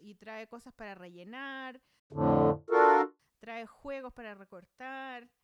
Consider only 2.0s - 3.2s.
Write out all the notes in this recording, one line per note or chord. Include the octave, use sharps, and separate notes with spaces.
F2 A2 D3
D4 F4 F#4 A4 A#4